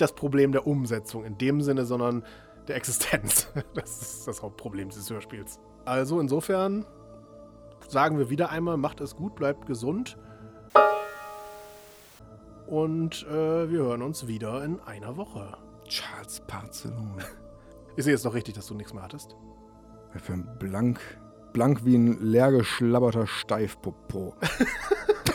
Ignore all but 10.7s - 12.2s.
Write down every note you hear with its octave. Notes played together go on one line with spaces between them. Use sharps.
G#4 D5 D#5 D6 D#6 F6